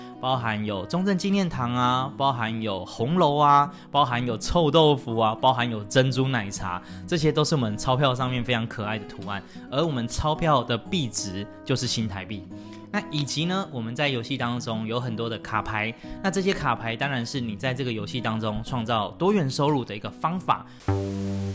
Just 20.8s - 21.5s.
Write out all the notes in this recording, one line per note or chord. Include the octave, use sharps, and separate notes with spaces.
G2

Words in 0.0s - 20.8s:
包含有中正纪念堂啊，包含有红楼啊，包含有臭豆腐啊，包含有珍珠奶茶，这些都是我们钞票上面非常可爱的图案。而我们钞票的币值就是新台币。那以及呢，我们在游戏当中有很多的卡牌，那这些卡牌当然是你在这个游戏当中创造多元收入的一个方法。